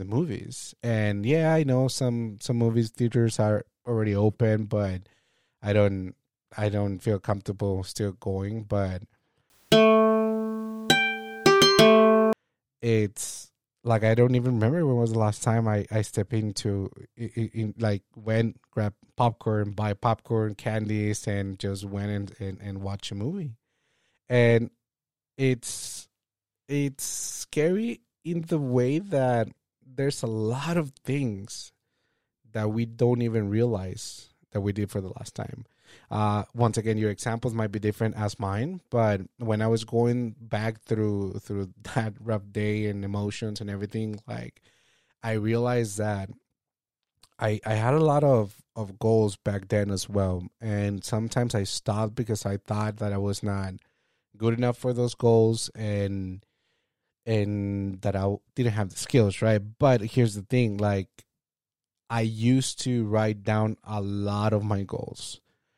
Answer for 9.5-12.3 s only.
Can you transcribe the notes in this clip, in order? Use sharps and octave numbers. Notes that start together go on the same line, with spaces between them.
A3
G5
G4
C6
A3